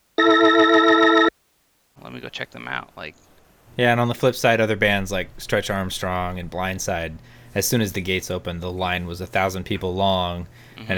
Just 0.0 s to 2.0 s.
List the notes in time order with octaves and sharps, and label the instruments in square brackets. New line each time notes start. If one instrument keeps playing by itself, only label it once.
[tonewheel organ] E4 A4 A#6